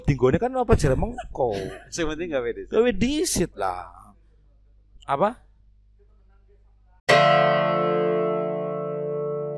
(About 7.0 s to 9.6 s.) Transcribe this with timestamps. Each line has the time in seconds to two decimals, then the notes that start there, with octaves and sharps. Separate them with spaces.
7.09 D3 F3 A3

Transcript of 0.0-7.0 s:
dinggornya kan apa jadi mengko Sing penting gawe desa. gawe disit lah apa